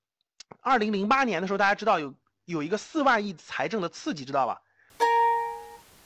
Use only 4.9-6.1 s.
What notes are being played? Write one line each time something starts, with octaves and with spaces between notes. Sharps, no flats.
A#4 G#5 A#5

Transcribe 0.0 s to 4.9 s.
二零零八年的时候，大家知道有有一个四万亿财政的刺激，知道吧？